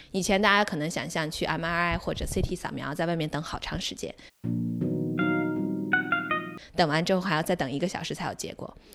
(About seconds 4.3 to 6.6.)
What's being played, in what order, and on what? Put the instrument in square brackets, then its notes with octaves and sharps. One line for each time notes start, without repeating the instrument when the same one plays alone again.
[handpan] A#2 F3 A#3 D4
D#3 F#3 B3 D#4
[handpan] D#3 F#3 B3 D#4 [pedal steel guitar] F5
[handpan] G3 C4 F4
[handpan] G3 C4 F4 [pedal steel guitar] F#5
[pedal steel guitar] F5
[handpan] F3 A3 C4 F4 [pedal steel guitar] D#5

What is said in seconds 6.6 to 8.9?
等完之后还要再等一个小时才有结果，